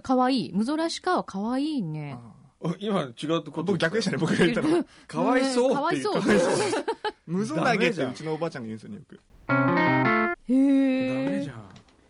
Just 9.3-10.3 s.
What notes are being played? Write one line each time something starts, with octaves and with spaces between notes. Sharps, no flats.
C3 C#4
F3
D#4
C3
A3 F4